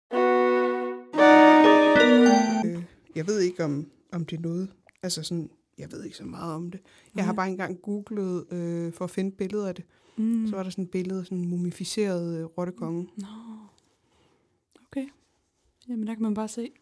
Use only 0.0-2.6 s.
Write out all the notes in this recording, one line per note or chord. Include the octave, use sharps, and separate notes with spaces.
B3 F#4
D#4 D5 F#5
G#4 D5
B3 A#4
A3 G5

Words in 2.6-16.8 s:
øh, jeg ved ikke om, om det er noget. Altså sådan, jeg ved ikke så meget om det. Jeg har Nej. bare engang googlet øh, for at finde et billede af det. Mm. Mm. Så var der sådan et billede af sådan en mumificeret øh, rottekonge. Nå. Jamen, der kan man bare se.